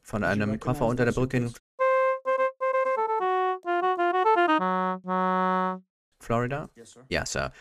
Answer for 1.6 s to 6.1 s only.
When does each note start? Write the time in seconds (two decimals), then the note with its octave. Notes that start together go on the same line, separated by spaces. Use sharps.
1.80 C5
2.27 C5
2.38 C5
2.61 C5
2.73 C5
2.85 C5
2.97 A4
3.08 A4
3.20 F#4
3.66 F4
3.82 F#4
3.98 F4
4.13 F#4
4.25 A4
4.36 F4
4.48 D#4
4.60 F#3
5.06 F#3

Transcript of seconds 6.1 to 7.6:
Florida? Yes, sir. Ja, Sir.